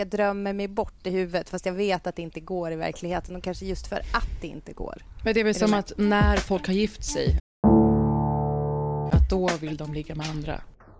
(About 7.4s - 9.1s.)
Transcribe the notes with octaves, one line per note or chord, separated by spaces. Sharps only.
D2 A2